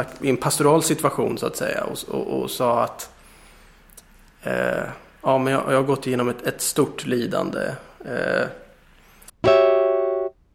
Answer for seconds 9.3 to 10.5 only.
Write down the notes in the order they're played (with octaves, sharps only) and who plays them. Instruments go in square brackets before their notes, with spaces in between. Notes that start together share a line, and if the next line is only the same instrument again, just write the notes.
[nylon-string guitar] E4 F#4 G4 C#5 E5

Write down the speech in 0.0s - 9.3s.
i en pastoral situation så att säga och, och, och sa att eh, ja, men jag, jag har gått igenom ett, ett stort lidande. Eh,